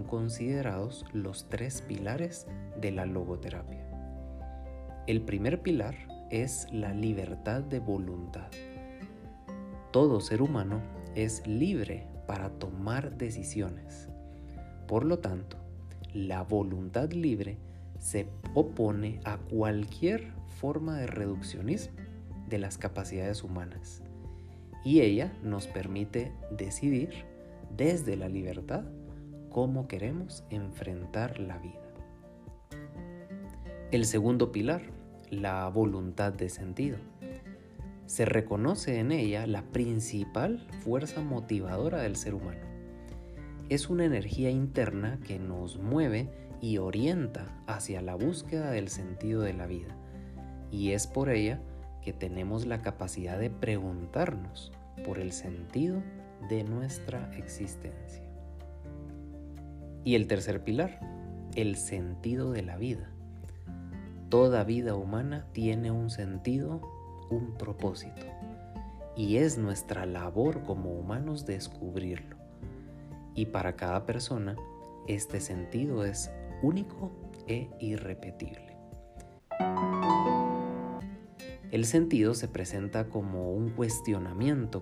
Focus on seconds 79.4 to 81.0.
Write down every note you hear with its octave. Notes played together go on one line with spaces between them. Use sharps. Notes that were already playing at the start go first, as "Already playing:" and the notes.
E5
F#2 F#5
B5
F#2
C#6
E3 A5
B5
B3 A5